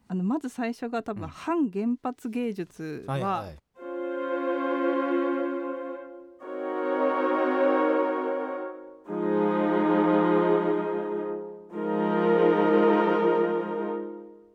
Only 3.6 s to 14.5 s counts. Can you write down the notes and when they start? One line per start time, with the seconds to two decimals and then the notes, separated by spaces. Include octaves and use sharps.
3.79 C#4 F4 C5
6.43 C4 D#4 F#4 A#4 C#5
9.08 F3 G#3 D#4 G#4
11.72 F3 G#3 D#4 A#4